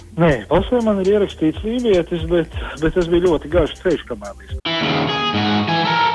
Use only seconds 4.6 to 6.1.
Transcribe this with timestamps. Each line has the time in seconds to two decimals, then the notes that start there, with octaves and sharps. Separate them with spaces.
4.66 E3
4.81 D#2 C#3
5.09 G#4
5.34 G#2 F#4
5.68 E3 G#5
5.85 A4 A#4